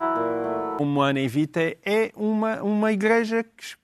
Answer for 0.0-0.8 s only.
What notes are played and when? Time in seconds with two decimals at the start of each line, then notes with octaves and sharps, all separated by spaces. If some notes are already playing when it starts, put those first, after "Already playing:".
Already playing: E3 F#3 E4
0.15 A#2
0.44 A3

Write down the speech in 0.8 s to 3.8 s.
Humana e Vita, é uma, uma igreja que